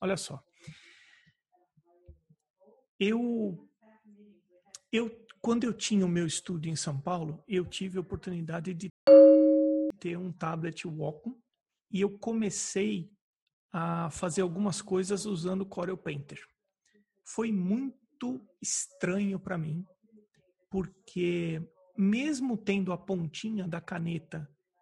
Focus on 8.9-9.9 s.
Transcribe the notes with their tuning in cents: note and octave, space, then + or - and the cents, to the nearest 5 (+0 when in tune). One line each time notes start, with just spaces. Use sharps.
D#4 +0 C#5 -15